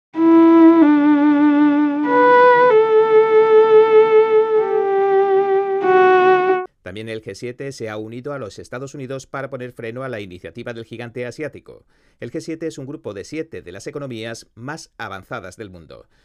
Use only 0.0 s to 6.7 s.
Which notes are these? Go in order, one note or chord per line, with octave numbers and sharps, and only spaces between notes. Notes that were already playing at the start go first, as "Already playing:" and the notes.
E4
D4
B4
A4
G4
F#4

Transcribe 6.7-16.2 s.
También el G7 se ha unido a los Estados Unidos para poner freno a la iniciativa del gigante asiático. El G7 es un grupo de siete de las economías más avanzadas del mundo.